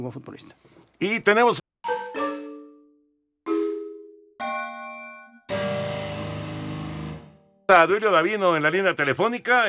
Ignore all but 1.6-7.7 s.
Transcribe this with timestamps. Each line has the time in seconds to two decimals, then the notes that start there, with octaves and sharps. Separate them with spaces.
1.84 B4 A5 A#5
2.14 D4 A4 C#5 D6
3.46 E4 G4 G#4
4.40 A#3 F5 G5 F#6 D7
5.50 D#2 G#2 G3 A#3